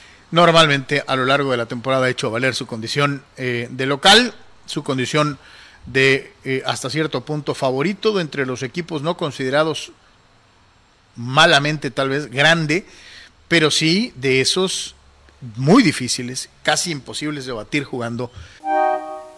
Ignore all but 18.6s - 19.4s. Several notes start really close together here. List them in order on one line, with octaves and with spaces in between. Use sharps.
D#4 G5 F#4 D#5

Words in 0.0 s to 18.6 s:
normalmente a lo largo de la temporada ha hecho valer su condición eh, de local, su condición de eh, hasta cierto punto favorito de entre los equipos no considerados malamente tal vez grande, pero sí de esos muy difíciles, casi imposibles de batir jugando